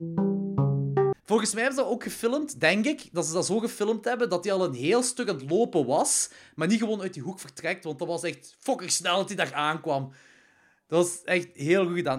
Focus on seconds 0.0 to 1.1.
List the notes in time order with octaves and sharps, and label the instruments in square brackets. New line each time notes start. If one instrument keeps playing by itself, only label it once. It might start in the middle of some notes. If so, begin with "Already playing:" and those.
Already playing: [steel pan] E3
G3
C#3
G4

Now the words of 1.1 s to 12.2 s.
Volgens mij hebben ze dat ook gefilmd, denk ik, dat ze dat zo gefilmd hebben, dat hij al een heel stuk aan het lopen was, maar niet gewoon uit die hoek vertrekt, want dat was echt fucking snel dat hij daar aankwam. Dat was echt heel goed gedaan.